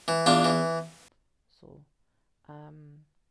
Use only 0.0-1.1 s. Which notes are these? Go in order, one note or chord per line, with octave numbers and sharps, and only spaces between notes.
E3
E2 D4 F4
E3